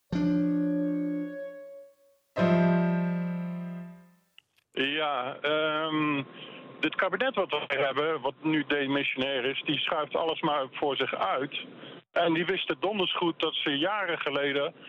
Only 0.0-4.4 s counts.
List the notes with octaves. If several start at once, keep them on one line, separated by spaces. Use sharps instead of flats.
F3 D4 C#5
F3 G3 C5 D#5 E5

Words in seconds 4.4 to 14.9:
Ja, um, dit kabinet wat we hebben, wat nu demissionair is, die schuift alles maar voor zich uit. En die wisten donders goed dat ze jaren geleden